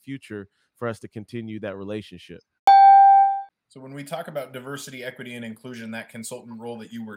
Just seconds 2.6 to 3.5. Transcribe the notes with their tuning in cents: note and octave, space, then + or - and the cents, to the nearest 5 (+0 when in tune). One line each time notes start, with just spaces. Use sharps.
G5 +10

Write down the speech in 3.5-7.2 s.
So when we talk about diversity equity and inclusion that consultant role that you were